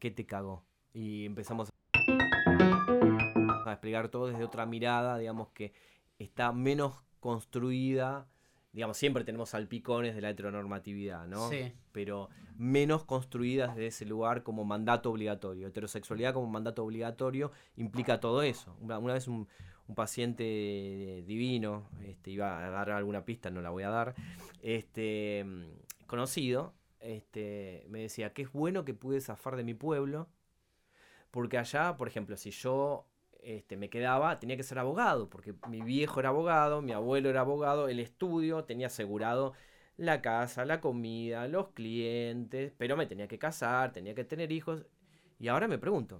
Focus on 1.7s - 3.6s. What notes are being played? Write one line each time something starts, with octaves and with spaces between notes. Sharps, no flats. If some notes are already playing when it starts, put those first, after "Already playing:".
E7
C4
A#6
G#6
F2
F#3
D6
B3
A2
D#7
A2
D#6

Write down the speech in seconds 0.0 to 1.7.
qué te cagó. Y empezamos